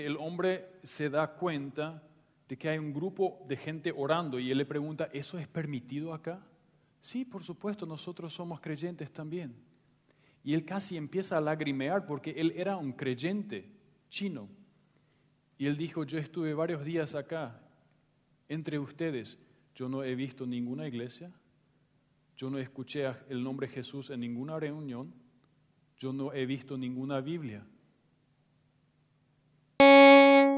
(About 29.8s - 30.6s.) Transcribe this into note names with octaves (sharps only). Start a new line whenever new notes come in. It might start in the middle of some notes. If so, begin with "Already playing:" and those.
Already playing: C#4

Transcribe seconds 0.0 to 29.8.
el hombre se da cuenta de que hay un grupo de gente orando y él le pregunta, ¿eso es permitido acá? Sí, por supuesto, nosotros somos creyentes también. Y él casi empieza a lagrimear porque él era un creyente chino. Y él dijo, yo estuve varios días acá entre ustedes, yo no he visto ninguna iglesia, yo no escuché el nombre Jesús en ninguna reunión, yo no he visto ninguna Biblia.